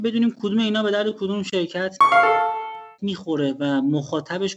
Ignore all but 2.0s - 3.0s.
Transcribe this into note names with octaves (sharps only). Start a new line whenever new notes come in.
C#6
F5
A4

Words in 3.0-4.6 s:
می‌خوره و مخاطبش